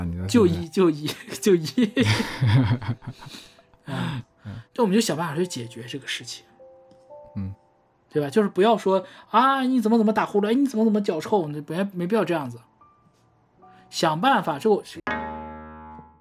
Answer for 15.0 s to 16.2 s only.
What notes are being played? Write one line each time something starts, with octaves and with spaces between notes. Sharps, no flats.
D#2 G#3 D#4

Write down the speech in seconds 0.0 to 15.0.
你说就是不是医就医就医，嗯，这我们就想办法去解决这个事情，嗯，对吧？就是不要说啊，你怎么怎么打呼噜，哎，你怎么怎么脚臭，你没没必要这样子。想办法，这我